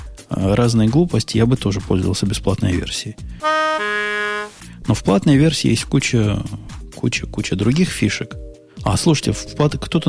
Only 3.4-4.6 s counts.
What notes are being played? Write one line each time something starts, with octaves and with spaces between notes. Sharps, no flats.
D#4
G#3